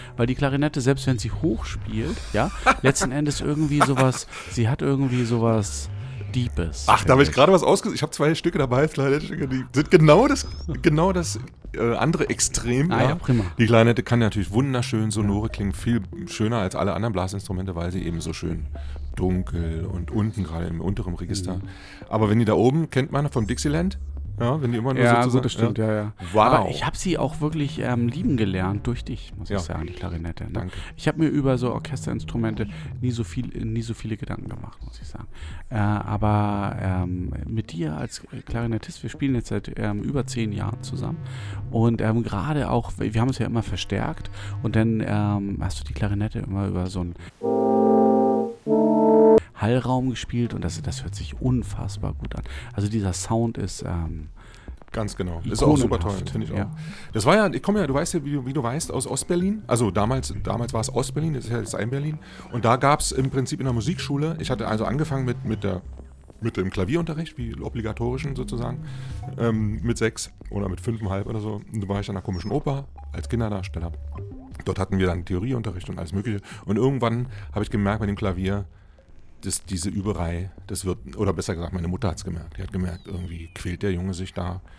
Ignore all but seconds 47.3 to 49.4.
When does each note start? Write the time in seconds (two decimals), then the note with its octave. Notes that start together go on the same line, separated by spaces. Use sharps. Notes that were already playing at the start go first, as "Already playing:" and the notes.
47.43 A2 A3 C4 G4 A#4
48.67 D3 A3 D#4 A4